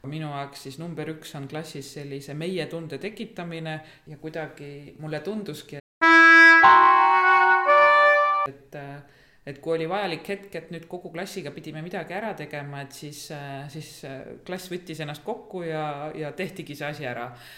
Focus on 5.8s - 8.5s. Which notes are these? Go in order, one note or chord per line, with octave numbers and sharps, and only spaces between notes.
E4
F#4 G5 A#5 C6
D5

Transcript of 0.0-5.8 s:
minu jaoks siis number üks on klassis sellise meie tunde tekitamine ja kuidagi mulle tunduski,